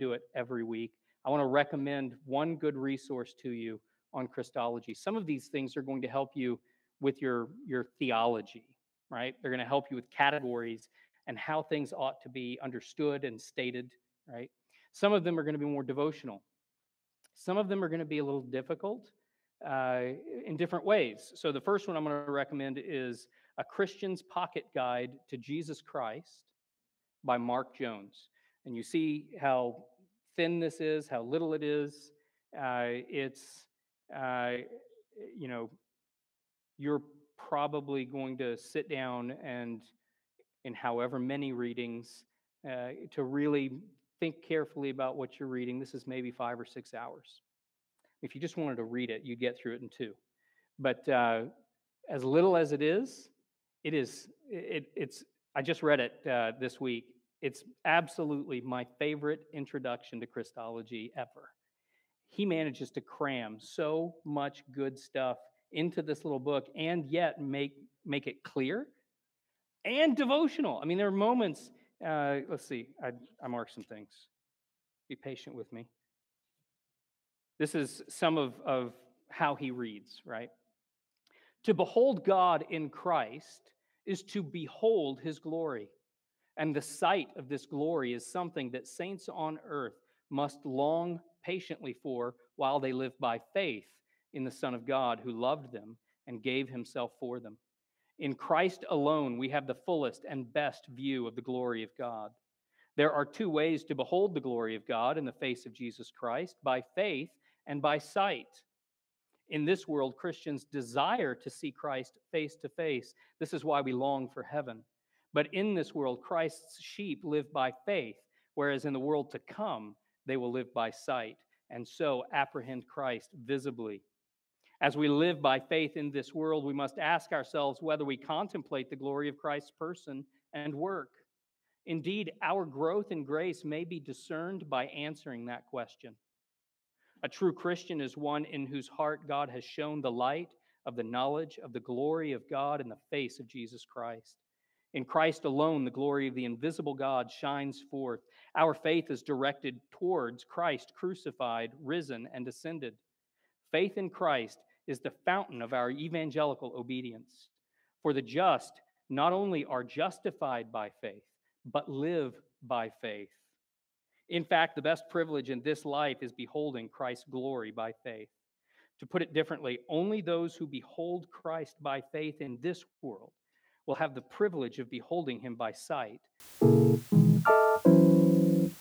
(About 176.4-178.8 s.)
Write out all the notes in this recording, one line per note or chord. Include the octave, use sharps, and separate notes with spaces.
A#2 C#3 A#3 E4 G#4 A4
B2 D#3 E3 G#3
A4 D#5 E5 A5 D6 F6
E3 F#3 C#4 E4 B4 C5